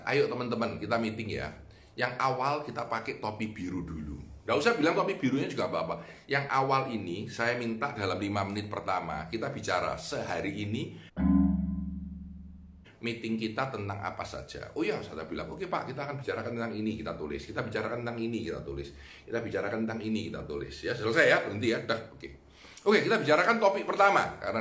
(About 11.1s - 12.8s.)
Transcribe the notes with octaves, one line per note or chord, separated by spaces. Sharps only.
D2 F3 G3 G#3 B3 C#4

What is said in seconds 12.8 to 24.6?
meeting kita tentang apa saja. Oh ya, saya bilang, oke Pak, kita akan bicarakan tentang ini, kita tulis. Kita bicarakan tentang ini, kita tulis. Kita bicarakan tentang ini, kita tulis. Ya, selesai ya, berhenti ya, udah, oke. Oke, kita bicarakan topik pertama, karena